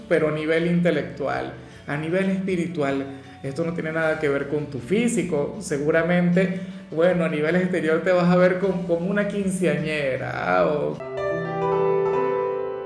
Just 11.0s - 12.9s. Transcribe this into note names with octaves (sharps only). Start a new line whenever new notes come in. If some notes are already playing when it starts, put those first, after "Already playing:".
Already playing: C3 E5
D5
E3
G4
B4
G3 A4
A4
C4 B4